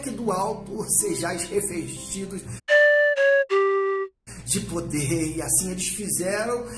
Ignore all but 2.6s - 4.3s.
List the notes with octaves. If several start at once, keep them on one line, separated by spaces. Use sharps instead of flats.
D5
C#5
G4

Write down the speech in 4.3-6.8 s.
de poder. E assim eles fizeram